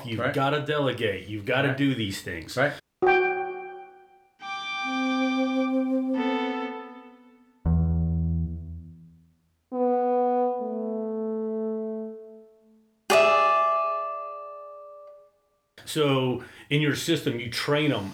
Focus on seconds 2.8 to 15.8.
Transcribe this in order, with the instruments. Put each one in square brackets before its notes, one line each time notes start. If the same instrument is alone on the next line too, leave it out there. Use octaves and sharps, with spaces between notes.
[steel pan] F#4 G5
[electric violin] G5 D6
[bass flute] C4
[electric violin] B3 A4
[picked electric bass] E2
[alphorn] B3
A3
[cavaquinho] G#4 D5 E5